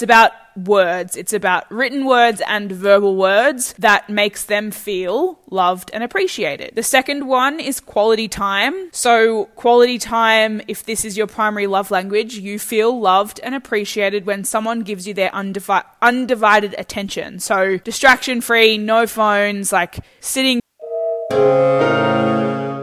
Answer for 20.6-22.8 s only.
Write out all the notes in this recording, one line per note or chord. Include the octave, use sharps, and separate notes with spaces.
A#4 D#5 E5
C#3 C4 G#4
A2 D#4 A#4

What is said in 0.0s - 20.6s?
about words. It's about written words and verbal words that makes them feel loved and appreciated. The second one is quality time. So, quality time, if this is your primary love language, you feel loved and appreciated when someone gives you their undivi- undivided attention. So, distraction free, no phones, like sitting